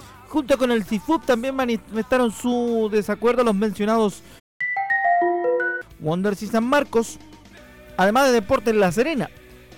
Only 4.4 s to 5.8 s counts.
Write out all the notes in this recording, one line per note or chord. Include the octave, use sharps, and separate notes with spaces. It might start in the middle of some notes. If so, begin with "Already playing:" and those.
B6
G5
A#6
F5
F4
B4
F#6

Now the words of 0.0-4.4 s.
Junto con el CIFUP también manifestaron su desacuerdo los mencionados